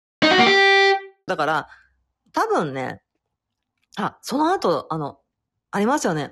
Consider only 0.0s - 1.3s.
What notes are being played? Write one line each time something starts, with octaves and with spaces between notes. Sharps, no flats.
D#4
F#4
A#3
G4